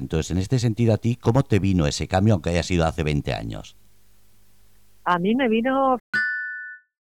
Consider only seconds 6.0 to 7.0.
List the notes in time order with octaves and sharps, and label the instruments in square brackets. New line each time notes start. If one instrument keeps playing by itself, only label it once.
[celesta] F#6 A6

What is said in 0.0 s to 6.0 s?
Entonces, en este sentido, a ti, ¿cómo te vino ese cambio, aunque haya sido hace 20 años? A mí me vino